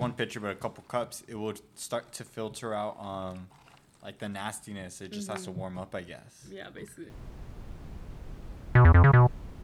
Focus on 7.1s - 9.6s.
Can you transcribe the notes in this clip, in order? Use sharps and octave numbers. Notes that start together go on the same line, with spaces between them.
B2
E2
F2
C#3
B2